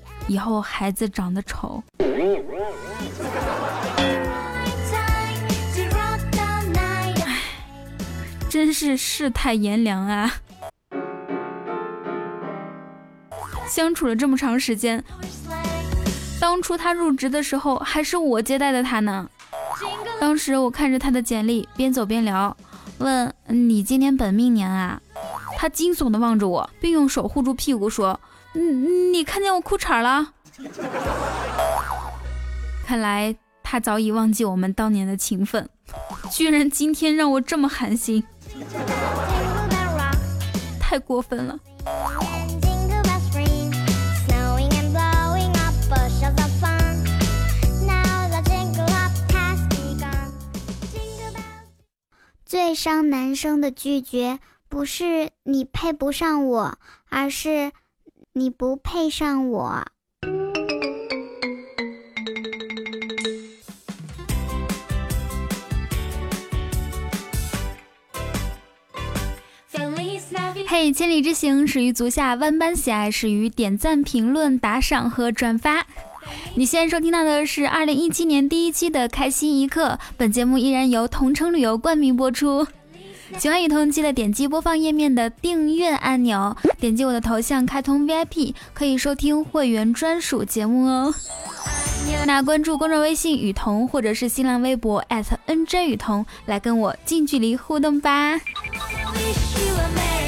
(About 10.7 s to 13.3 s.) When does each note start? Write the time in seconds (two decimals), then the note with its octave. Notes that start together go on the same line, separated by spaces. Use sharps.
10.91 C#3 F3 G#3 C#4 F#4
11.28 C#3 F3 G#3 C#4 F#4
11.66 F3 G#3 C4 F4 A4
12.04 F3 G#3 C4 F4 A4
12.41 E3 G3 C4 D#4